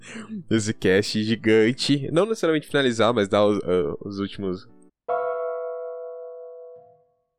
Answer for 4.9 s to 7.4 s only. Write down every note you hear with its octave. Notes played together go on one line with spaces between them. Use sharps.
B4 E5 F5 C#6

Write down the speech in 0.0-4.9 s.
esse cast gigante. Não necessariamente finalizar, mas dar os, uh, os últimos